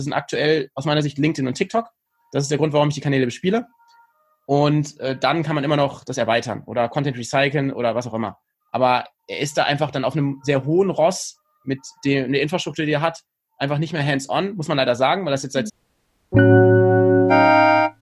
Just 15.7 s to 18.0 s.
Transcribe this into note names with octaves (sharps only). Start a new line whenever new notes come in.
A2 F#3 C#4 F#4 F#6
D#4 F5 G5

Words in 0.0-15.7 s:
Das sind aktuell aus meiner Sicht LinkedIn und TikTok. Das ist der Grund, warum ich die Kanäle bespiele. Und äh, dann kann man immer noch das erweitern oder Content recyceln oder was auch immer. Aber er ist da einfach dann auf einem sehr hohen Ross mit dem, der Infrastruktur, die er hat, einfach nicht mehr hands-on, muss man leider sagen, weil er das jetzt seit mhm.